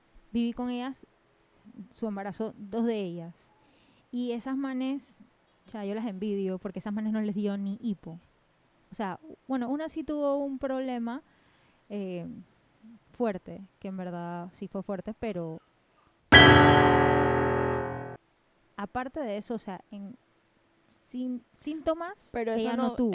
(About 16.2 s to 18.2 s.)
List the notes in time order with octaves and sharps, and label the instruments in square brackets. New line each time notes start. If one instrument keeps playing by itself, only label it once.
[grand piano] E1 D3 G#6 B6 G7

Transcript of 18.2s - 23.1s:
aparte de eso, o sea, en sin, síntomas, Pero eso ella no, no, tuvo.